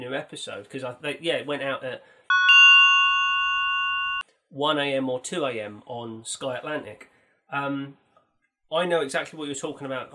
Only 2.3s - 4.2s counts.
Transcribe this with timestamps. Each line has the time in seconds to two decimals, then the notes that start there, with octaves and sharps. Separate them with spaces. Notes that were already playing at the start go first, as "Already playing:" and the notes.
Already playing: C#6 F#6
2.49 F7